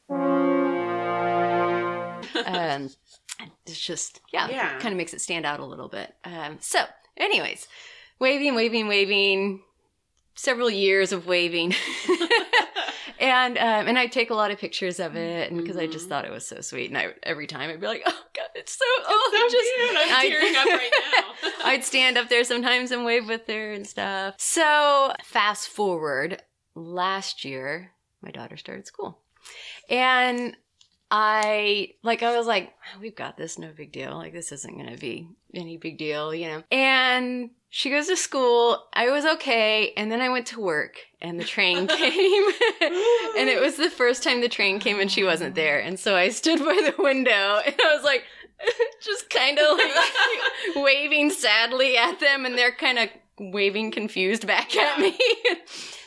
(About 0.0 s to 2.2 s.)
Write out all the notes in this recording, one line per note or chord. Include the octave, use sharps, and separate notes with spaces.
F3 C#4
A#2